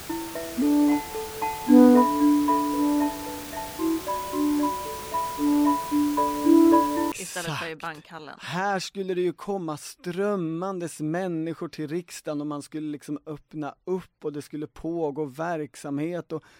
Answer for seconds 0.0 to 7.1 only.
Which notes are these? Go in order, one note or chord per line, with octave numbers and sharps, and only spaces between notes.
E4
B4 E5
B3
D4 A4
F#5 A5
A4
F#5 A5
B3 D4
A4 E5 B5
D4
A4 E5 B5
D4 B4
E5 A5
B4
E5 A5
E4 F#4
D5 B5
D4 F#4
D5 B5
A4
E5 B5
D4 A4
E5 B5
D4
A4 D5 B5
D4 E4
A4 D5 B5
E4